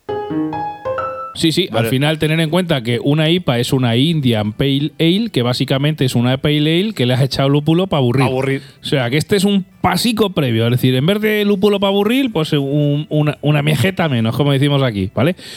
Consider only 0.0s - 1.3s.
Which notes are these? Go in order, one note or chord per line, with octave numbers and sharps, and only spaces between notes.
G#4
D#3
G#5
C5
E6